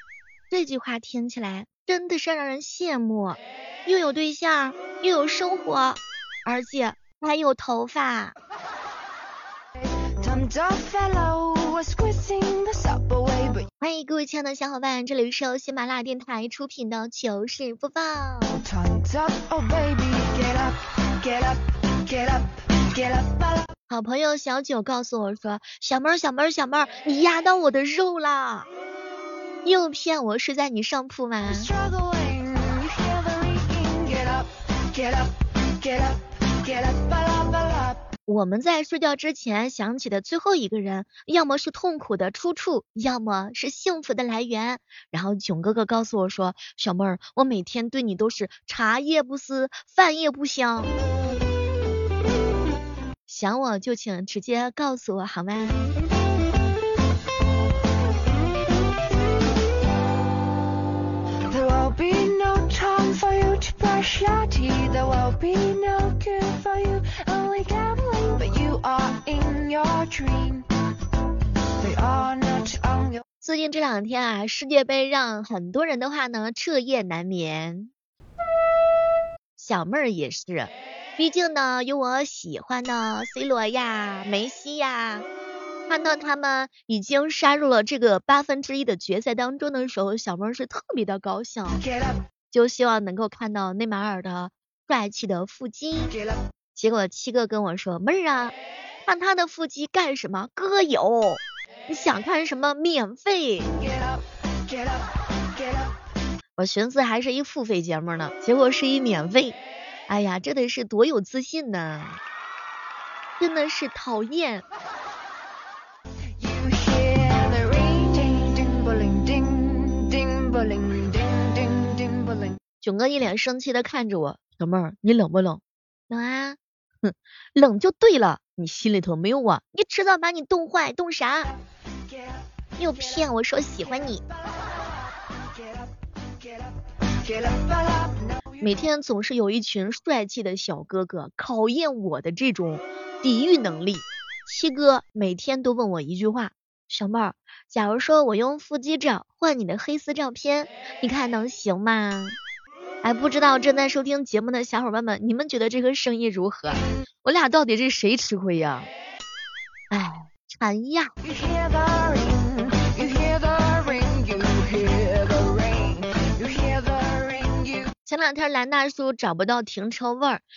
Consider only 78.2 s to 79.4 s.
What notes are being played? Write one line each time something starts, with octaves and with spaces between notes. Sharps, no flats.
E5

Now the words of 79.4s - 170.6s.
小妹儿也是，毕竟呢有我喜欢的 C 罗呀、梅西呀，看到他们已经杀入了这个八分之一的决赛当中的时候，小妹儿是特别的高兴，就希望能够看到内马尔的帅气的腹肌。结果七哥跟我说，妹儿啊，看他的腹肌干什么？哥有，你想看什么？免费。我寻思还是一付费节目呢，结果是一免费。哎呀，这得是多有自信呢，真的是讨厌。囧哥一脸生气的看着我，小妹儿，你冷不冷？冷啊，哼，冷就对了，你心里头没有我，你迟早把你冻坏，冻啥？又骗我说喜欢你，每天总是有一群帅气的小哥哥考验我的这种抵御能力。七哥每天都问我一句话，小妹儿，假如说我用腹肌照换你的黑丝照片，你看能行吗？哎，不知道正在收听节目的小伙伴们，你们觉得这个生意如何？我俩到底是谁吃亏呀？哎，馋呀！前两天蓝大叔找不到停车位儿，